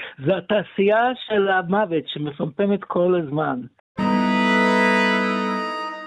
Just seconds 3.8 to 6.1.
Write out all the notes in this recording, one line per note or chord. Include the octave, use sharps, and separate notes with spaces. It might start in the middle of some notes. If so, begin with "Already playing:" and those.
G3 B3 D#4 E4 A4 B4 A#5